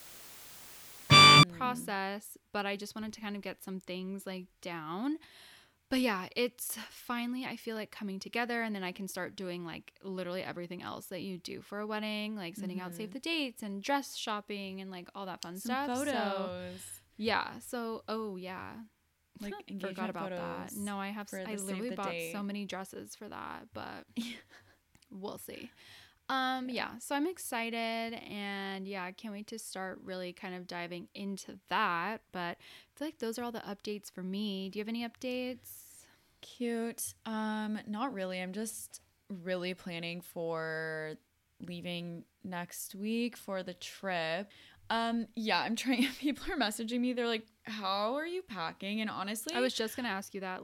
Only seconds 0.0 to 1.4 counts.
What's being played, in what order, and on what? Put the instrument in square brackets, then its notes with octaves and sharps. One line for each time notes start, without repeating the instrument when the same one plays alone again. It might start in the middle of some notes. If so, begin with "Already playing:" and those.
[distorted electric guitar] D3 G4 [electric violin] D6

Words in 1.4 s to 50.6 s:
Mm-hmm. process, but I just wanted to kind of get some things like down. But yeah, it's finally I feel like coming together and then I can start doing like literally everything else that you do for a wedding, like sending out save the dates and dress shopping and like all that fun Mm-hmm. some stuff. So photos. yeah, so oh yeah. like Forgot about that. No, I have I literally bought date. so many dresses for that, but we'll see. Um, yeah, so I'm excited and yeah, I can't wait to start really kind of diving into that. But I feel like those are all the updates for me. Do you have any updates? Cute. Um, not really. I'm just really planning for leaving next week for the trip. Um, yeah, I'm trying. People are messaging me. They're like, "How are you packing?" And honestly, I was just gonna ask you that.